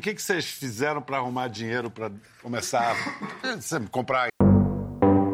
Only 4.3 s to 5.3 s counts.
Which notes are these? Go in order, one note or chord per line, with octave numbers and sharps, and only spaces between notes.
G1
G2